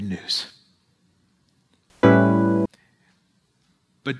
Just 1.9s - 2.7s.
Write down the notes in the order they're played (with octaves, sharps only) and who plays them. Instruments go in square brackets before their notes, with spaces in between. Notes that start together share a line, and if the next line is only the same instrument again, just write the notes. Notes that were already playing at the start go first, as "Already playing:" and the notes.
[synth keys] A2 G3 C#4 E4 B4